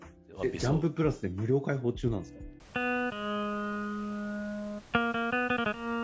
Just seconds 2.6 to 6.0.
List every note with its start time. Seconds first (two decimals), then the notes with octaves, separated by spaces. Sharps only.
2.76 B3
3.12 G#3
4.95 A#3
5.14 A#3
5.32 B3
5.50 B3
5.58 A#3
5.66 G#3
5.74 A#3